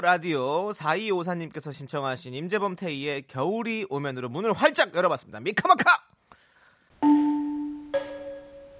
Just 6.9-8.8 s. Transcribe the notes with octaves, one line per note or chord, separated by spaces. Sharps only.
D4
C#5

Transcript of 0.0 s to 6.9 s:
라디오 4254님께서 신청하신 임재범 태희의 겨울이 오면으로 문을 활짝 열어봤습니다. 미카마카!